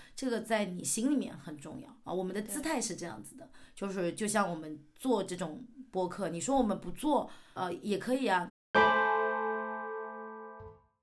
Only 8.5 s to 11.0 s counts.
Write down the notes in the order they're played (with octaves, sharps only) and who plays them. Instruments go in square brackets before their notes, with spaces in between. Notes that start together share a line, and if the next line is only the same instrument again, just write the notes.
[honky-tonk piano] A3 C5 G#5 [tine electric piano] B5 D6 G6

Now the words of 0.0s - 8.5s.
这个在你心里面很重要啊。我们的姿态是这样子的，就是就像我们做这种播客，你说我们不做，呃，也可以啊。